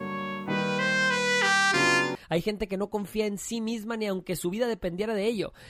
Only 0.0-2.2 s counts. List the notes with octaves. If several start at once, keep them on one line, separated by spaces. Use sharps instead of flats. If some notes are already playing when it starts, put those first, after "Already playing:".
Already playing: G2 D3 F#3 A#3 C#5
D#3 G3 A#3 B4
C5
B4
G4
C#3 F#3 B3 D4 F4 G4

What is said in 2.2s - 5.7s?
Hay gente que no confía en sí misma ni aunque su vida dependiera de ello.